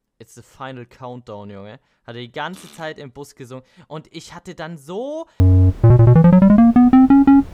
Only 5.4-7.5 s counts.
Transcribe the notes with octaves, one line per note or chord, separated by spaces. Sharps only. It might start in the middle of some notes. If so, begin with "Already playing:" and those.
Already playing: F#2
A#2
B2
A#2
B2
E3
F3
F#3
G3
G#3
A#3
B3
C4
C#4
C#4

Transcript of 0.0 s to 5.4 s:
It's the final countdown, Junge. Hat er die ganze Zeit im Bus gesungen. Und ich hatte dann so